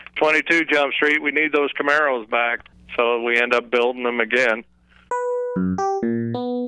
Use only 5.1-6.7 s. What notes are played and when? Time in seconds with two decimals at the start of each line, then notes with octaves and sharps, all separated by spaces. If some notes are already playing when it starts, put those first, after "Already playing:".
5.11 B4
5.56 F#2
5.78 G4
6.03 A#2
6.34 B3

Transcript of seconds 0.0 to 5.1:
22 Jump Street. We need those Camaros back. So we end up building them again.